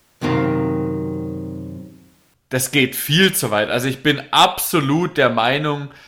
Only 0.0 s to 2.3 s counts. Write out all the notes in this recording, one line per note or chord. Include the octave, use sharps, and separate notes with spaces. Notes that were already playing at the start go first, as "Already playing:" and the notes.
F#2 C3 D#3 C4 F5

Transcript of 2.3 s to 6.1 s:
das geht viel zu weit. Also ich bin absolut der Meinung,